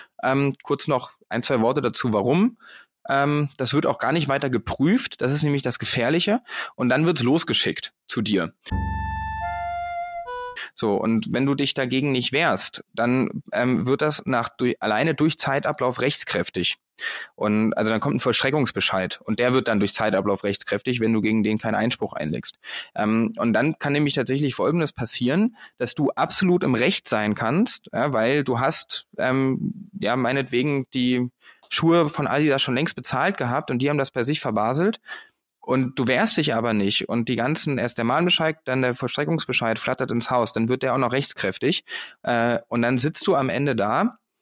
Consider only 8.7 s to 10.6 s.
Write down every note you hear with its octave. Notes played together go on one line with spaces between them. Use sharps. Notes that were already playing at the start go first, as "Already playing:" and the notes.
C#2 F#2 A5
F5
B4